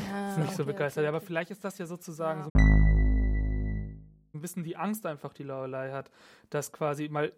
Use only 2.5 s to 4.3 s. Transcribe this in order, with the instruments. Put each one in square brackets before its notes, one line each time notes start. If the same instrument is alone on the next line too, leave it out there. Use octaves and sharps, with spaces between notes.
[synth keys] G#1 B6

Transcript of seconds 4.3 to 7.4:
ein bisschen die Angst einfach, die Lorelei hat, dass quasi mal